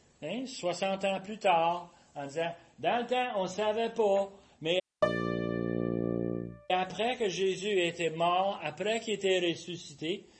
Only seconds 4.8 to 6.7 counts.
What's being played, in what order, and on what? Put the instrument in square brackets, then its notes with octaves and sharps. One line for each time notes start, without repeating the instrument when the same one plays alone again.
[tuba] A#1 [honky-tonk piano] D5